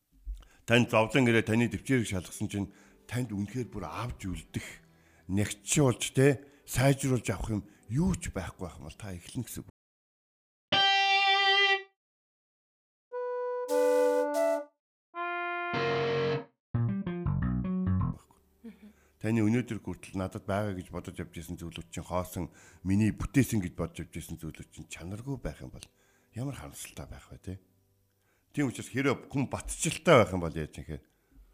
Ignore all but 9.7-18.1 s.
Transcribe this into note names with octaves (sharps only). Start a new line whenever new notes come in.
G4
B4
D4 B4
E5
F4
C#3 A#3
A#2
G3
F3
F#1
B1
F#3
F#2
E1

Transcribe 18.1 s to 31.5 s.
байхгүй. Таны өнөөдөр хүртэл надад байгаа гэж бодож явж исэн зүйлүүд чинь хоосон миний бүтээсэн гэж бодож явж исэн зүйлүүд чинь чанаргүй байх юм бол ямар харамсалтай байх вэ те. Тийм учраас хэрэв хүн батчлалтай байх юм бол яаж юм хэ